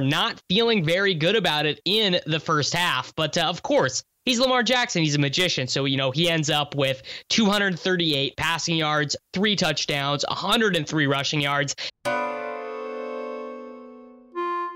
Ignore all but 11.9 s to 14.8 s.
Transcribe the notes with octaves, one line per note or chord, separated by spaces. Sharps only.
B3 D4 F4 A4 C5 C#5
F4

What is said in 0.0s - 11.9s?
not feeling very good about it in the first half. But uh, of course, He's Lamar Jackson. He's a magician. So, you know, he ends up with 238 passing yards, three touchdowns, 103 rushing yards,